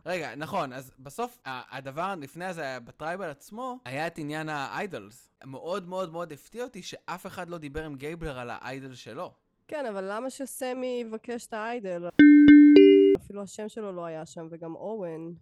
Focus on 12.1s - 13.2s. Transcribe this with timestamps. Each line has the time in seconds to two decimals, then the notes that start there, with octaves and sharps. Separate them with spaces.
12.19 D4
12.48 D4
12.76 G4